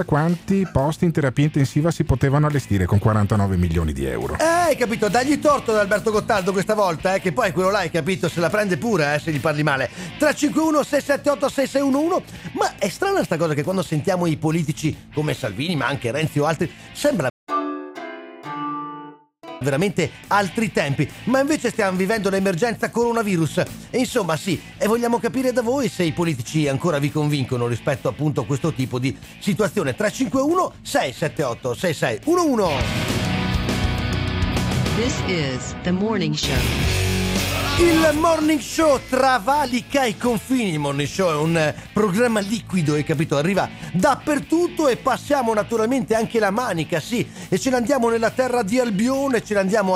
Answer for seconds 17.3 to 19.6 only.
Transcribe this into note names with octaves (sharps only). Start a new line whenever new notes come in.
D4 F#4 G#4 C5 D#5 E5
G3 G#3 C4 E4 F4
D3 D#3 F3 G3 D4
B3 E4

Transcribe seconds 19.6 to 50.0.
veramente altri tempi. Ma invece stiamo vivendo l'emergenza coronavirus. E insomma, sì, e vogliamo capire da voi se i politici ancora vi convincono rispetto appunto a questo tipo di situazione. 351 678 6611 This is the morning show. Il morning show travalica i confini. Il morning show è un eh, programma liquido, hai capito? Arriva dappertutto e passiamo naturalmente anche la manica, sì. E ce ne andiamo nella terra di Albione, ce ne andiamo